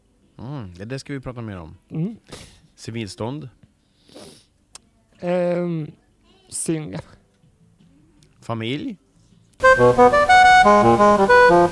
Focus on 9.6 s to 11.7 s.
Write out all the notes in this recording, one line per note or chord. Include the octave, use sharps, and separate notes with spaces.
C5
B2
B3
D5
F#5
F#5
G#3
A#2
G#3
G3
B4
F3